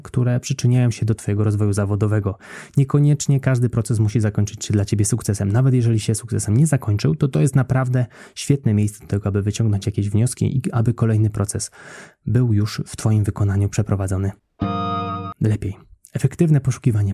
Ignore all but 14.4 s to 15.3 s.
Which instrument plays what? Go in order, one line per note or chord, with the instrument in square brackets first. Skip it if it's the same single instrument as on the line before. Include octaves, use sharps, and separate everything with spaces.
[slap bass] G2 A#2 F3 [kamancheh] A#3 D#6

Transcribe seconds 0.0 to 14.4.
które przyczyniają się do Twojego rozwoju zawodowego. Niekoniecznie każdy proces musi zakończyć się dla Ciebie sukcesem. Nawet jeżeli się sukcesem nie zakończył, to to jest naprawdę świetne miejsce do tego, aby wyciągnąć jakieś wnioski i aby kolejny proces był już w Twoim wykonaniu przeprowadzony